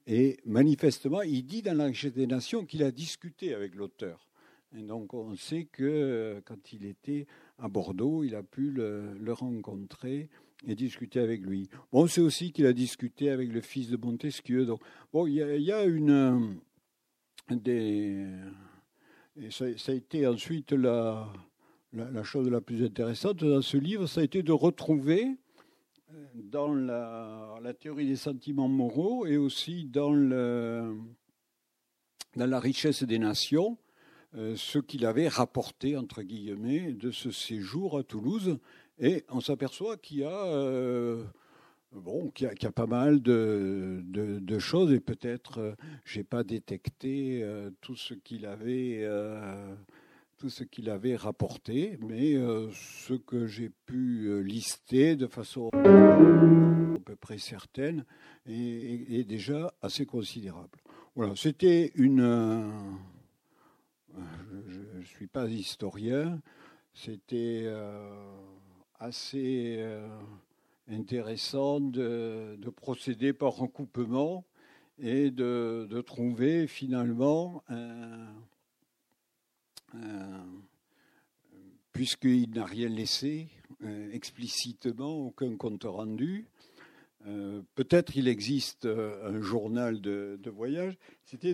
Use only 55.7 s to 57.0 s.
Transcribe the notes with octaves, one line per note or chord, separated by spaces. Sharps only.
C#4
G3
D#4
D#3
E3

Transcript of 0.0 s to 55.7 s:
et manifestement il dit dans l'Ange des Nations qu'il a discuté avec l'auteur. Et donc on sait que euh, quand il était à Bordeaux, il a pu le, rencontrer et discuter avec lui. On sait aussi qu'il a discuté avec le fils de Montesquieu. Donc, bon, il y a, une euh, des et ça, a été ensuite la, chose la plus intéressante dans ce livre, ça a été de retrouver euh, dans la, théorie des sentiments moraux et aussi dans, la richesse des nations euh, ce qu'il avait rapporté, entre guillemets, de ce séjour à Toulouse. Et on s'aperçoit qu'il y a... Euh, bon, qu'il y, a pas mal de, de, choses et peut-être euh, j'ai pas détecté tout ce qu'il avait tout ce qu'il avait rapporté, mais ce que j'ai pu lister de façon